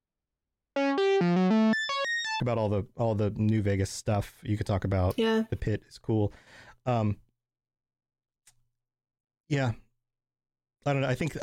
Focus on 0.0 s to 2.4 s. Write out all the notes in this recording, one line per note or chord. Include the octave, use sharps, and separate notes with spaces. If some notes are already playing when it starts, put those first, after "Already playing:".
C#4
G4
F3
F#3
A3
A6
C#5
A#6
A5